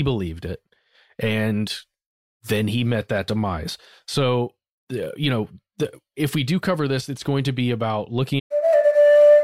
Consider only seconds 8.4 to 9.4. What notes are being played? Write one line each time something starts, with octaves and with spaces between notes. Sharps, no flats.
D5
E5
D5
D5
D5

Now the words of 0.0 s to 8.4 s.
believed it. And then he met that demise. So, uh, you know, the, if we do cover this, it's going to be about looking